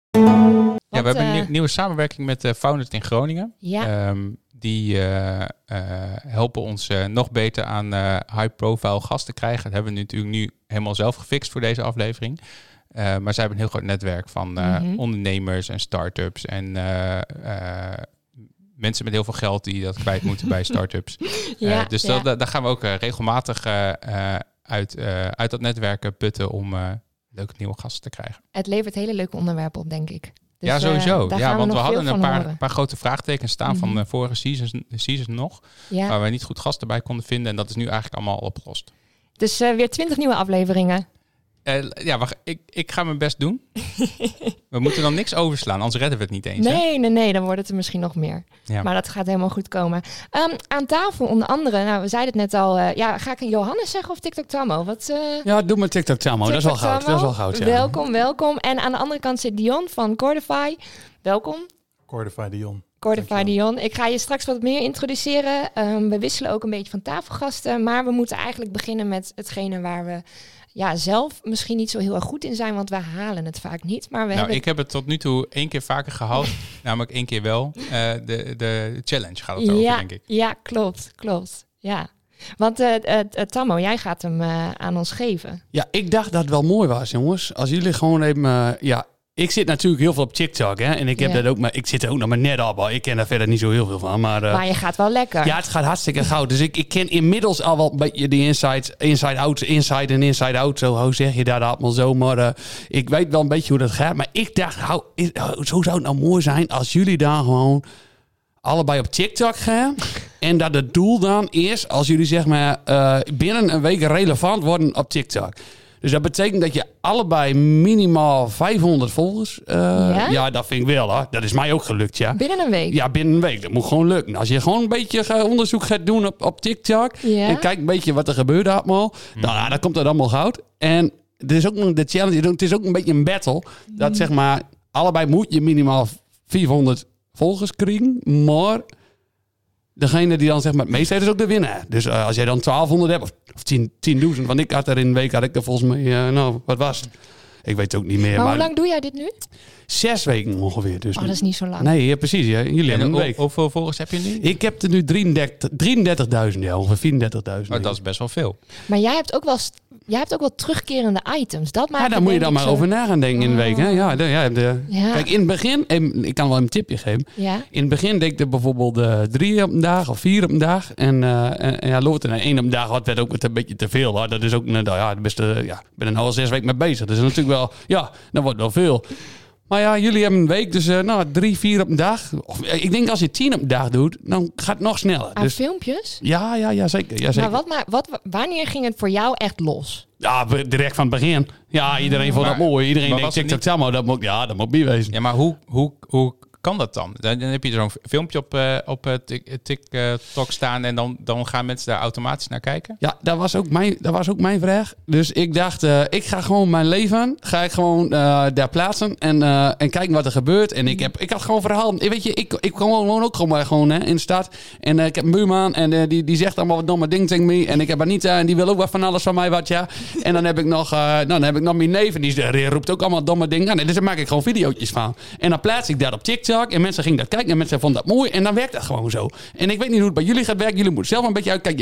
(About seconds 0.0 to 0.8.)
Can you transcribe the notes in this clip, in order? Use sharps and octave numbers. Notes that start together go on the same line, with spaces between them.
A3
B3